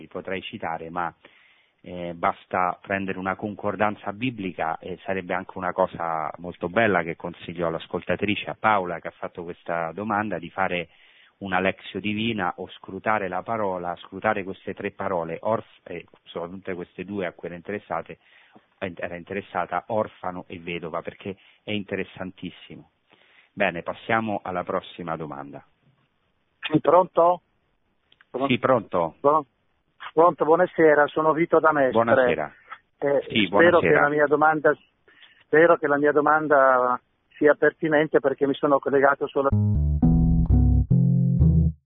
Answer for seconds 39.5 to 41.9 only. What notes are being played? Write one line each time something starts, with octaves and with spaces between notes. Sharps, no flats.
G#2
D2
D1 B1 E3 B3
C2 G2 C#3 B3
C3 F3
D#2 C3 D#3 E3